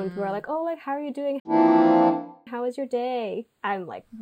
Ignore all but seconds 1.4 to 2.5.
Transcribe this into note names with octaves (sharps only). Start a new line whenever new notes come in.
E3 F3 A#3 C4 D4 E4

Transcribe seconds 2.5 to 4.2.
How was your day? I'm like